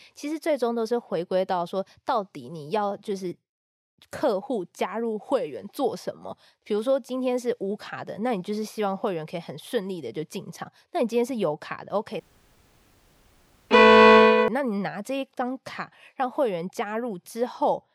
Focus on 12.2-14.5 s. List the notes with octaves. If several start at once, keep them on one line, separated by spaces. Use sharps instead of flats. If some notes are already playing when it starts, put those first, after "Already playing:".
A3 B4